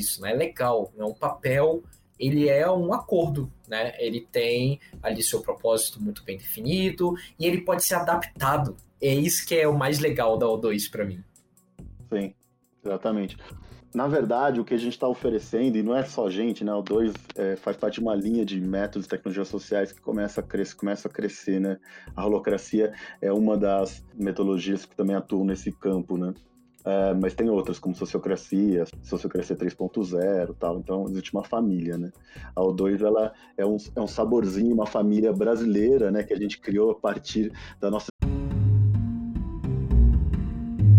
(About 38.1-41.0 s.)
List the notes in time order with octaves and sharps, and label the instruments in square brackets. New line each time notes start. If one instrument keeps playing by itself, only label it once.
[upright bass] C#3
G#1
A#3
E4
C2
A#1
D#2
A#3
G#2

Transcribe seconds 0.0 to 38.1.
isso, né? É legal, é um papel, ele é um acordo, né? Ele tem ali seu propósito muito bem definido e ele pode ser adaptado. É isso que é o mais legal da O2 para mim. Sim, exatamente na verdade, o que a gente está oferecendo, e não é só gente, né? O 2 é, faz parte de uma linha de métodos de tecnologias sociais que começa a crescer, começa a crescer, né? A holocracia é uma das metodologias que também atuam nesse campo, né? É, mas tem outras, como sociocracia, sociocracia 3.0 tal. Então, existe uma família, né? A O2, ela é um, é um saborzinho, uma família brasileira, né? Que a gente criou a partir da nossa